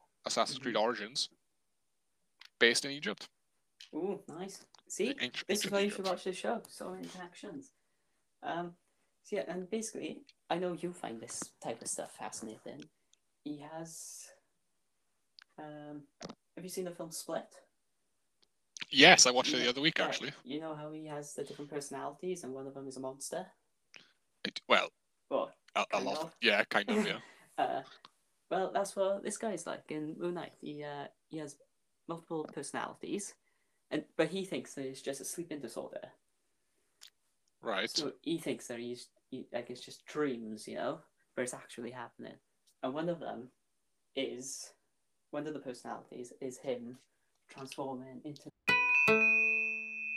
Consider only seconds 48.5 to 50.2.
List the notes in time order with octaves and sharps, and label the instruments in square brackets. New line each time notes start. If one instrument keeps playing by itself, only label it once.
[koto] B4 [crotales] D#7
[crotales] D#7
E7
[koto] A3
[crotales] D#7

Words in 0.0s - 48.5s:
Assassin's Mhm. Creed Origins, based in Egypt. Ooh, nice. See, this is why you should watch this show. So many connections. Um, so yeah, and basically, I know you find this type of stuff fascinating. He has. Um, have you seen the film Split? Yes, I watched it the other week yeah. actually. You know how he has the different personalities, and one of them is a monster. It, well, Well, a, a lot. of. Yeah, kind of. Yeah. uh, well, that's what this guy's like in Moon Knight. He uh, he has multiple personalities, and but he thinks that it's just a sleeping disorder. Right. So he thinks that he's he, like it's just dreams, you know, but it's actually happening. And one of them is one of the personalities is him transforming into